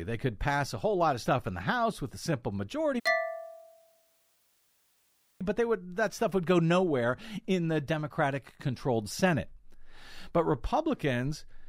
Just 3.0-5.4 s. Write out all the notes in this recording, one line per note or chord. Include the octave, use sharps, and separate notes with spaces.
E5 F5 D6 A6 B6